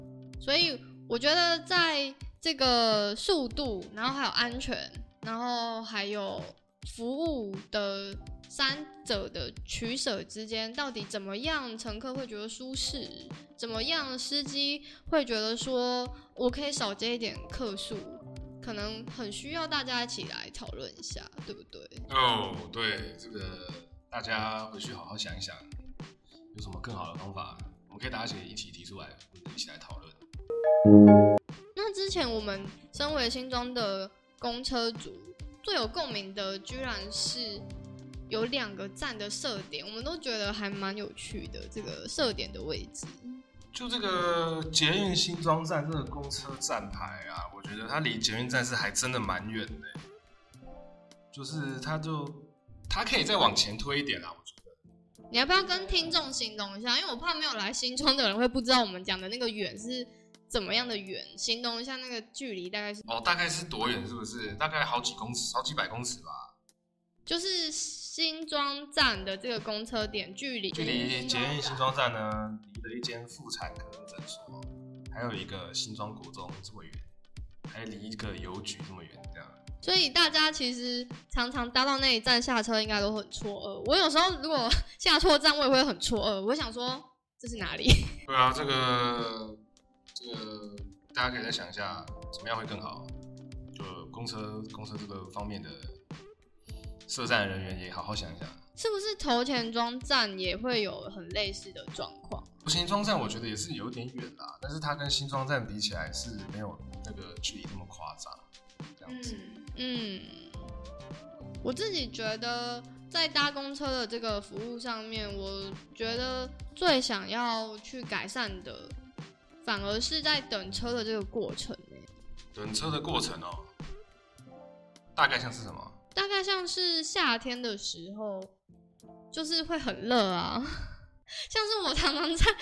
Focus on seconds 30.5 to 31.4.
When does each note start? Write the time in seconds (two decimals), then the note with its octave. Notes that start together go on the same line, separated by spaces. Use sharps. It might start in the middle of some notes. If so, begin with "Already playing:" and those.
Already playing: A#4
30.64 D#5 G#5
30.85 G#2 D#4
31.07 G4 C5 D#5 G#5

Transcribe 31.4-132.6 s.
那之前我们身为新庄的公车族，最有共鸣的居然是有两个站的设点，我们都觉得还蛮有趣的。这个设点的位置，就这个捷运新庄站这个公车站牌啊，我觉得它离捷运站是还真的蛮远的，就是它就它可以再往前推一点啊。你要不要跟听众形容一下？因为我怕没有来新庄的人会不知道我们讲的那个远是怎么样的远，形容一下那个距离大概是，哦，大概是多远？是不是？大概好几公尺，好几百公尺吧。就是新庄站的这个公车点距离，距离捷运新庄站呢，离了一间妇产科诊所，还有一个新庄国中这么远，还离一个邮局那么远，这样。所以大家其实常常搭到那一站下车，应该都很错愕。我有时候如果 下错站，我也会很错愕。我想说这是哪里？对啊，这个这个大家可以再想一下，怎么样会更好？就公车公车这个方面的设站人员也好好想一想。是不是头前庄站也会有很类似的状况？头前庄站我觉得也是有点远啦，但是它跟新庄站比起来是没有那个距离那么夸张，这样子。嗯，我自己觉得在搭公车的这个服务上面，我觉得最想要去改善的，反而是在等车的这个过程呢。等车的过程哦，大概像是什么？大概像是夏天的时候。就是会很热啊，像是我常常在